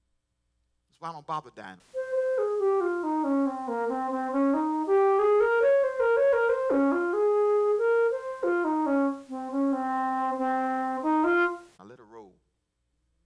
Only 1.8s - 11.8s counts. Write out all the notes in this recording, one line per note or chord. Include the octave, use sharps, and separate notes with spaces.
C5
C5
G#4
G4
F4
D#4
C#4
C4
A#3
C4
C4
C#4
D#4
G4
G#4
A#4
C#5
C5
A#4
C#5
A#4
C5
C#4
F4
G#4
A#4
C5
F4
D#4
C#4
C4
C#4
C4
C4
D#4
F4